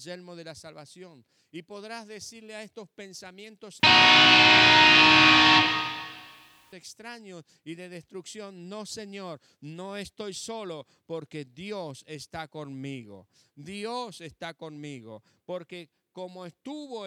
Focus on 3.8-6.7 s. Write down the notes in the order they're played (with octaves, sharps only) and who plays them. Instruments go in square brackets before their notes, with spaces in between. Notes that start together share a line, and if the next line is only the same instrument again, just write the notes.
[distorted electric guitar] D#4 F#4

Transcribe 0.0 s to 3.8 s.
yelmo de la salvación. Y podrás decirle a estos pensamientos